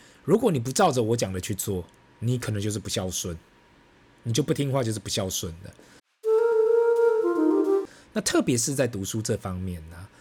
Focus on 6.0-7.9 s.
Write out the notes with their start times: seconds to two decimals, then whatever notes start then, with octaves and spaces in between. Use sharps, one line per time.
6.25 A4
6.39 A#4
6.53 A4
6.67 A#4
6.97 A#4
7.09 A4
7.23 F4
7.36 D#4
7.51 G4
7.65 G4